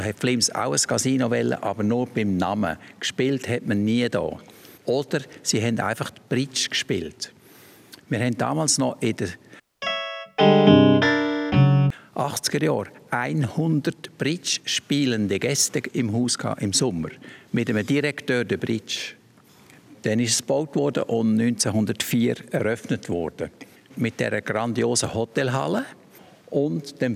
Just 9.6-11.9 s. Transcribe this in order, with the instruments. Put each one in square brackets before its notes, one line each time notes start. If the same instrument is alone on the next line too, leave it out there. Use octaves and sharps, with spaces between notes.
[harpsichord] C#5 E5
D3 G3 G#3
[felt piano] G2 C3 [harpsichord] G#3
[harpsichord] D4 E4 A#4 [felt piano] A6
[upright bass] C#3 D4 [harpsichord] F#3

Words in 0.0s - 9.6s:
hat Flims auch ein Casino wollen, aber nur beim Namen. Gespielt hat man nie da. Oder sie haben einfach Bridge gespielt. Wir haben damals noch in den